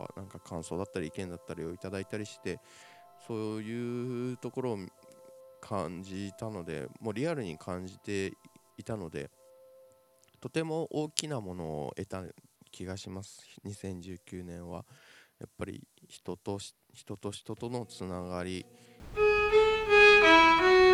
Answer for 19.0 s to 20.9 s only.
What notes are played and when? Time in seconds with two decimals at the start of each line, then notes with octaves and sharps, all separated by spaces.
19.17 G#4
19.52 A4
19.89 G#4
20.24 E4
20.61 F#4